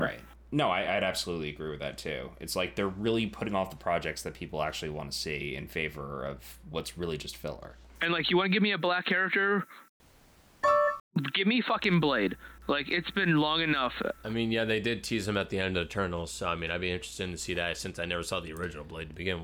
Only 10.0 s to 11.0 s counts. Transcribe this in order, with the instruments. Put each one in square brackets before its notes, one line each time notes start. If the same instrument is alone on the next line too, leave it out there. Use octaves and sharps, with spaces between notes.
[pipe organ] D5 [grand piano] C#6 D6 E6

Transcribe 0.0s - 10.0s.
Right. No, I, I'd absolutely agree with that too. It's like they're really putting off the projects that people actually want to see in favor of what's really just filler. And like you want to give me a black character,